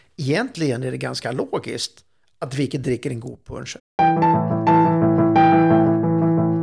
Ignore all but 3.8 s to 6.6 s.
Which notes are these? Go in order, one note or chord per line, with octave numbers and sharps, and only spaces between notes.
E3 G5
E3
A5
A2
A2
E3 A5
E3
A2
A2
E3 G5
E3
A2
A2
E3
E3
A2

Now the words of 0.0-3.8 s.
egentligen är det ganska logiskt att vi dricker en god punch.